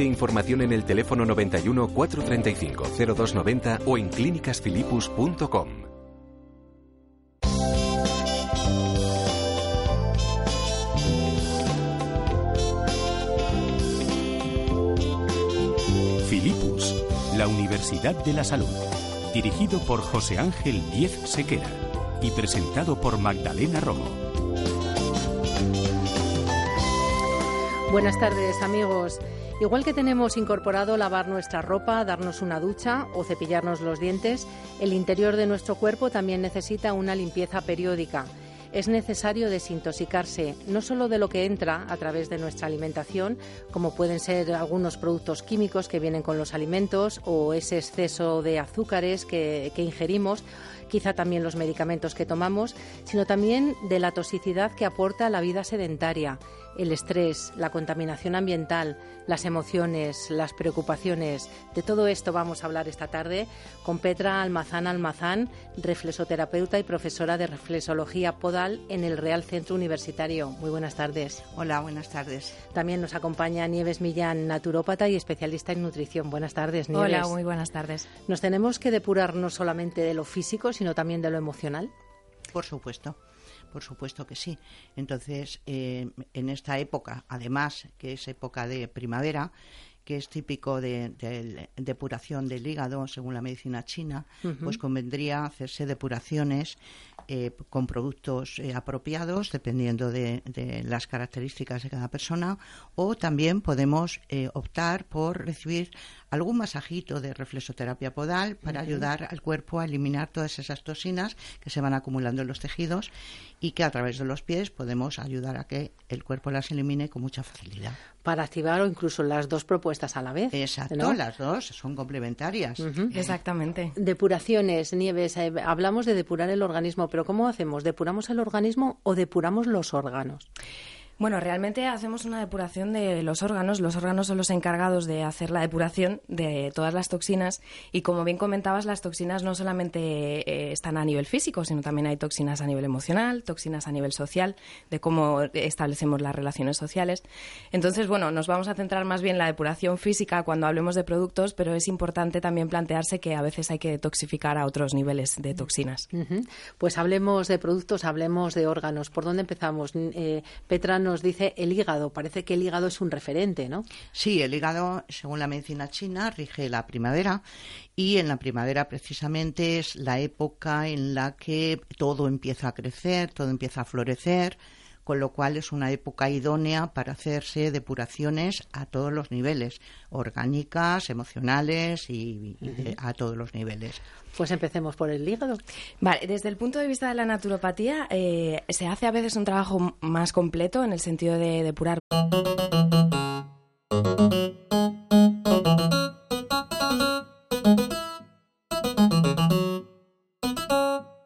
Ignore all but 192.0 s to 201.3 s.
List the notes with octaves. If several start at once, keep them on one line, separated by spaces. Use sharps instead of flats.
E3
F#3
F#3
F#3
E3
E3
C#3
G#2
F#2
G#2
F#3
G#3
G#3
G#3
F#3
E3
E3
C#4
B3
C#4
E4
C#4
B3
C#4
B3
G#3
B3
E4
E4
B3
G#3
E3
C#3
E3
F#3
B3
E4
C#4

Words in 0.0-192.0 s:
información en el teléfono 91 435 0290 o en clínicasfilipus.com. Universidad de la Salud. Dirigido por José Ángel Diez Sequera y presentado por Magdalena Romo. Buenas tardes amigos. Igual que tenemos incorporado lavar nuestra ropa, darnos una ducha o cepillarnos los dientes, el interior de nuestro cuerpo también necesita una limpieza periódica es necesario desintoxicarse no solo de lo que entra a través de nuestra alimentación, como pueden ser algunos productos químicos que vienen con los alimentos o ese exceso de azúcares que, que ingerimos, quizá también los medicamentos que tomamos, sino también de la toxicidad que aporta la vida sedentaria, el estrés, la contaminación ambiental, las emociones, las preocupaciones. De todo esto vamos a hablar esta tarde con Petra Almazán Almazán, reflexoterapeuta y profesora de reflexología podal en el Real Centro Universitario. Muy buenas tardes. Hola, buenas tardes. También nos acompaña Nieves Millán, naturópata y especialista en nutrición. Buenas tardes, Nieves. Hola, muy buenas tardes. Nos tenemos que depurar no solamente de lo físico, sino también de lo emocional? Por supuesto. Por supuesto que sí. Entonces, eh, en esta época, además, que es época de primavera, que es típico de, depuración del hígado, según la medicina china, pues convendría hacerse depuraciones eh, con productos eh, apropiados, dependiendo de, las características de cada persona, o también podemos eh, optar por recibir algún masajito de reflexoterapia podal para ayudar al cuerpo a eliminar todas esas toxinas que se van acumulando en los tejidos y que a través de los pies podemos ayudar a que el cuerpo las elimine con mucha facilidad. Para activar o incluso las dos propuestas a la vez. Exacto, las dos son complementarias. Exactamente. Depuraciones, Nieves, hablamos de depurar el organismo, pero ¿cómo hacemos? ¿Depuramos el organismo o depuramos los órganos? Bueno, realmente hacemos una depuración de los órganos. Los órganos son los encargados de hacer la depuración de todas las toxinas y como bien comentabas, las toxinas no solamente eh, están a nivel físico, sino también hay toxinas a nivel emocional, toxinas a nivel social, de cómo establecemos las relaciones sociales. Entonces, bueno, nos vamos a centrar más bien en la depuración física cuando hablemos de productos, pero es importante también plantearse que a veces hay que detoxificar a otros niveles de toxinas. Pues hablemos de productos, hablemos de órganos. ¿Por dónde empezamos? Eh, Petra nos dice el hígado. Parece que el hígado es un referente, ¿no? Sí, el hígado, según la medicina china, rige la primavera y en la primavera precisamente es la época en la que todo empieza a crecer, todo empieza a florecer con lo cual es una época idónea para hacerse depuraciones a todos los niveles, orgánicas, emocionales y, a todos los niveles. Pues empecemos por el hígado. Vale, desde el punto de vista de la naturopatía, eh, se hace a veces un trabajo más completo en el sentido de depurar